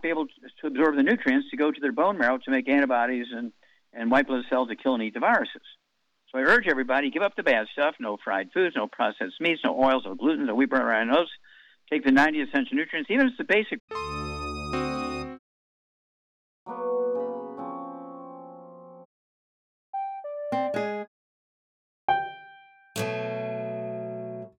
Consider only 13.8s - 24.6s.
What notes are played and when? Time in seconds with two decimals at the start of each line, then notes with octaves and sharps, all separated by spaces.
13.91 D2 A4 C6 D#6
14.73 C4 F#4
16.66 F#3 A#3 B3 B4
17.15 C#3 B5
17.57 F3 C4 C#4
19.93 G5
20.24 D5
20.52 C4
20.74 G#3 G#4
22.08 G5
22.96 B2 F#3 A3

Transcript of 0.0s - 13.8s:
able to absorb the nutrients to go to their bone marrow to make antibodies and, and white blood cells to kill and eat the viruses. So I urge everybody, give up the bad stuff, no fried foods, no processed meats, no oils, no gluten, no wheat, bran, and oats. Take the 90 essential nutrients, even if it's the basic